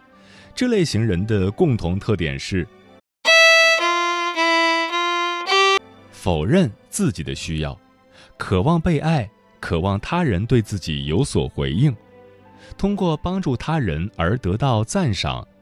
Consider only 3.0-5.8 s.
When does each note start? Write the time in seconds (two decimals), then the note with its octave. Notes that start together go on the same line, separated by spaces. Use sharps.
3.25 E5
3.80 F4
4.36 E4
4.91 F4
5.46 G4